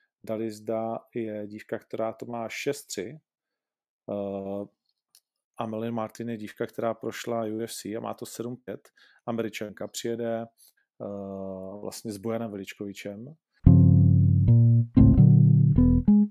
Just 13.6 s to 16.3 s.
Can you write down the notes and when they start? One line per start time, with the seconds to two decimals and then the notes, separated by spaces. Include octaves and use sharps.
13.66 G2 C#3 F3 C4
14.48 A#2
14.97 G#1 C#2 A2 C4
15.17 A#2 D3 F#3
15.76 E1 B3
16.08 G#3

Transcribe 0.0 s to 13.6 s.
Dalizda je dívka, která to má 6-3. Uh, a Melanie Martin je dívka, která prošla UFC a má to 7-5. Američanka přijede vlastně s Bojanem Veličkovičem.